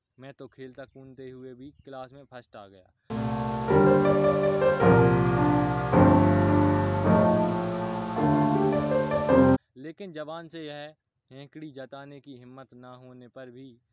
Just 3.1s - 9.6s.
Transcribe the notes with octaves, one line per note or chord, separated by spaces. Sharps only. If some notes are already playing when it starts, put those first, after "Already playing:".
Already playing: C2 A#2 A3
D#2 D3 G3 A#4
C5
D5
D5
D5
C5
C2 A#2 F3 A#4
D4
G1 G2 F3 A3 C4
D4
A#1 A2 F3 A3 D#4
D#2 D3 A3 F4
F4
G4
D5
C5
D5
F2 C3 G3 C5